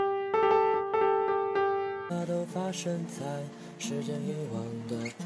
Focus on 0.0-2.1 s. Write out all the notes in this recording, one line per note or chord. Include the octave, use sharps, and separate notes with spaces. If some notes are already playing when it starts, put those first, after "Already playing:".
Already playing: G4
A4
G4
A4
G4
A4
G4
G4
G4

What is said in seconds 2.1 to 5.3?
都发生在时间遗忘的